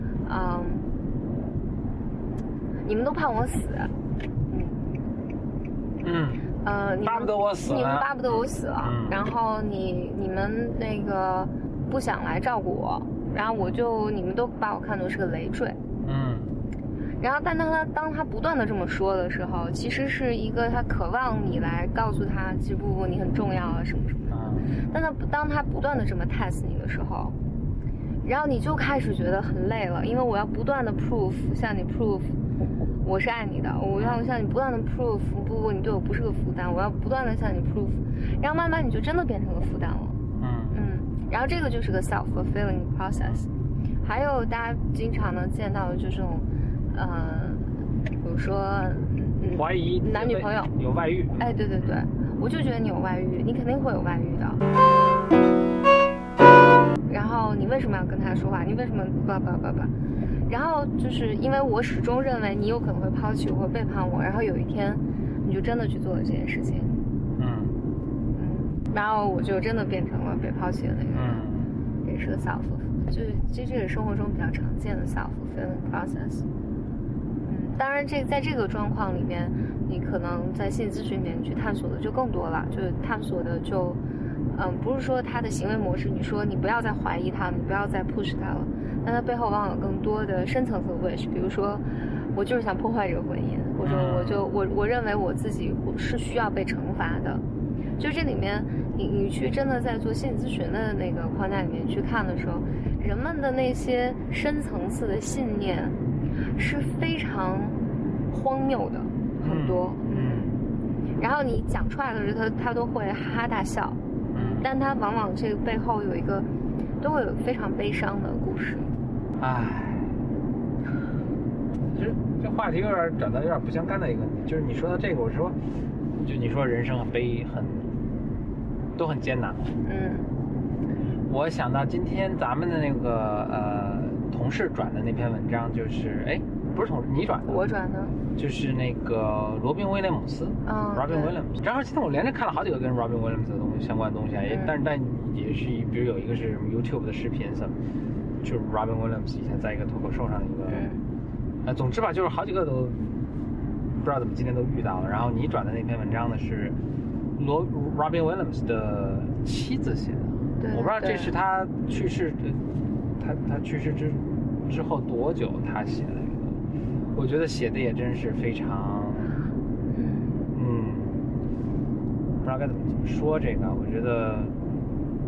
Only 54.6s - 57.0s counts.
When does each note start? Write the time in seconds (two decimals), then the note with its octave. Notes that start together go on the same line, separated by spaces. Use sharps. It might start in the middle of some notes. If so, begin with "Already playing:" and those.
Already playing: D2 D3 G3
54.75 C5
55.31 F#3 B3 E4
55.84 C#5
56.39 C#3 F#3 A#3 D4 F4 B4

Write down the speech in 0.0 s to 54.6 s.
嗯，你们都盼我死，嗯。嗯呃，你们巴不得我死你们巴不得我死了，嗯然后你你们那个不想来照顾我，然后我就你们都把我看作是个累赘。嗯然后，但当他当他不断的这么说的时候，其实是一个他渴望你来告诉他，其实不不，你很重要啊，什么什么的。啊 但他不当他不断的这么 test 你的时候，然后你就开始觉得很累了，因为我要不断的 proof 向你 proof 我是爱你的，我要向你不断的 proof 不不，你对我不是个负担，我要不断的向你 proof，然后慢慢你就真的变成了负担了。嗯嗯，然后这个就是个 self fulfilling process。还有大家经常能见到的就是这种，呃，比如说，嗯，怀疑男女朋友，有外遇。哎，对对对，我就觉得你有外遇，你肯定会有外遇的。